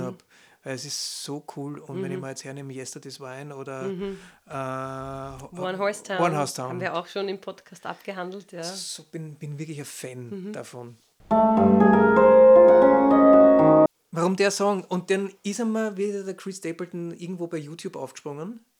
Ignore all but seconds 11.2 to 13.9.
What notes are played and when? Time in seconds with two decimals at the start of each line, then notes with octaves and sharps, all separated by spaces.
11.31 A3
11.57 G2
11.80 G#4
11.93 A#4
12.16 C5
12.55 F4
12.68 F#5
12.82 C#4
13.11 D#5
13.33 F#4
13.59 D#3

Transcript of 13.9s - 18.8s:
Warum der Song? Und dann ist einmal wieder der Chris Stapleton irgendwo bei YouTube aufgesprungen.